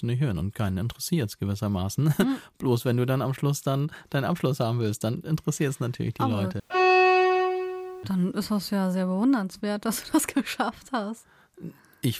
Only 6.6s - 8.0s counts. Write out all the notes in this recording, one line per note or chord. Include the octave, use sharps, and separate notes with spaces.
F#4